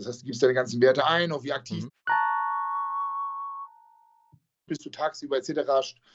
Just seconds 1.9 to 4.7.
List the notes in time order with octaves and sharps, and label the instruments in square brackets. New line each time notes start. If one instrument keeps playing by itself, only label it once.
[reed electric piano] A5 A#5 F#6 [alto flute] C#6